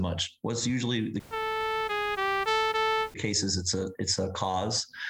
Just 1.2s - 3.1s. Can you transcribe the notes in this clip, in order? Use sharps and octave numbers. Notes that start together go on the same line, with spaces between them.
A4
G#4
G4
A4
A4